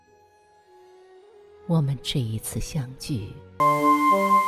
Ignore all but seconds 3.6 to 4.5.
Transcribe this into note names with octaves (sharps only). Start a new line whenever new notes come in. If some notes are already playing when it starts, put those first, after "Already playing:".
Already playing: D3 C6
D4
G3